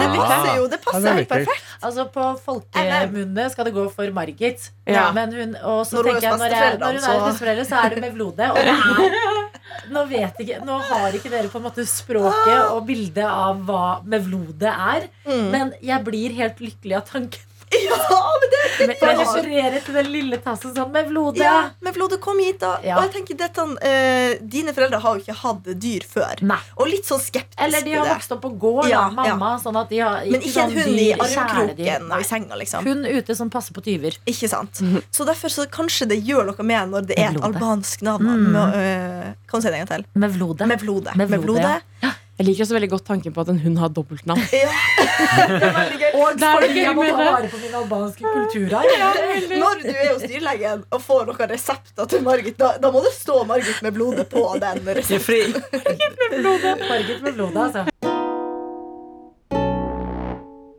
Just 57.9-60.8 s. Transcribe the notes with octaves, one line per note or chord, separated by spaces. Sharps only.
B3 D#4 F4
B1 C#4 A4